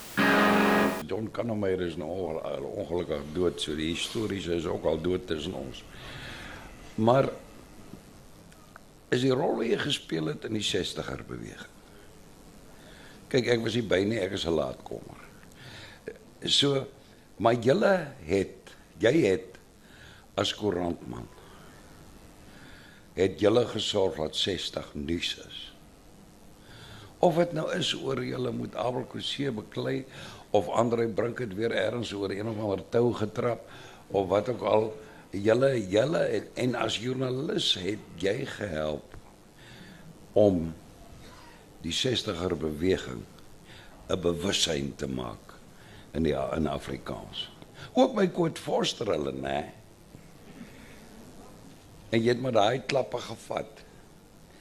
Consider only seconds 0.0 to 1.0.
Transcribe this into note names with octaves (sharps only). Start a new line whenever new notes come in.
F#2 G#3